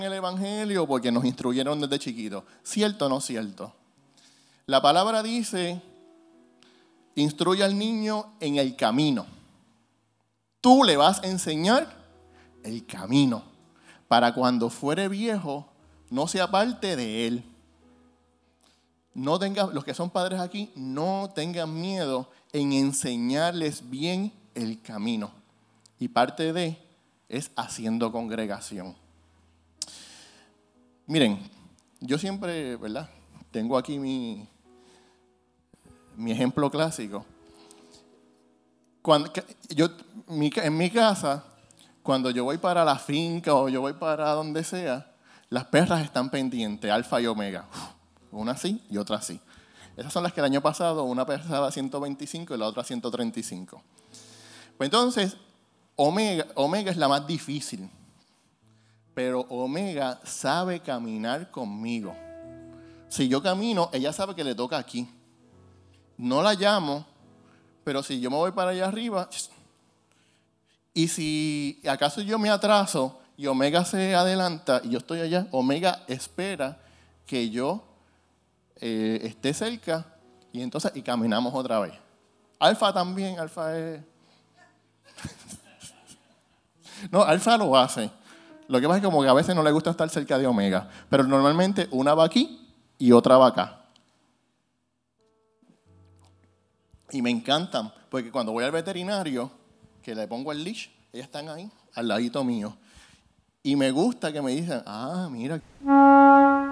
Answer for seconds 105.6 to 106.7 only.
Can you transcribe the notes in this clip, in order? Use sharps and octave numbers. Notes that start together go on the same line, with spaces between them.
C#4